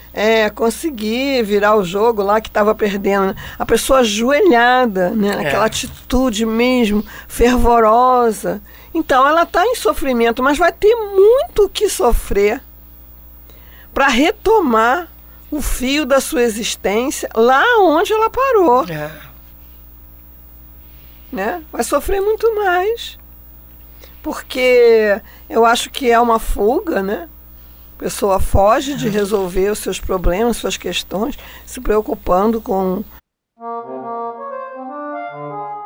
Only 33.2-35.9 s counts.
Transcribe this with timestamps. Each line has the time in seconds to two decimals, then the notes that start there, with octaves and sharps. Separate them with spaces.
33.59 A#3
33.81 C3
34.00 A#3
34.39 C#5
34.51 C5
34.75 C4
34.88 D4
35.14 F5
35.29 D3
35.49 G#4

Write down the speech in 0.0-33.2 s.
é, conseguir virar o jogo lá que estava perdendo. A pessoa ajoelhada, né, naquela atitude mesmo, fervorosa. Então ela está em sofrimento, mas vai ter muito o que sofrer para retomar o fio da sua existência lá onde ela parou. É. né? Vai sofrer muito mais. Porque eu acho que é uma fuga, né? A pessoa foge de resolver os seus problemas, suas questões, se preocupando com,